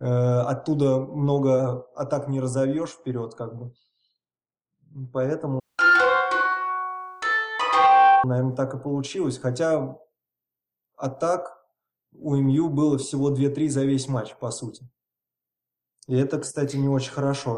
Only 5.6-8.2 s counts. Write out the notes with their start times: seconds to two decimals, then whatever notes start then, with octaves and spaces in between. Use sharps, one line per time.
5.79 F4 F6
5.95 F#4 C5
6.31 F#4
7.22 A4
7.60 B5 D#6
7.73 G4 C5 G5 C#6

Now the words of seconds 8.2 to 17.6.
наверное, так и получилось. Хотя атак у МЮ было всего 2-3 за весь матч, по сути. И это, кстати, не очень хорошо.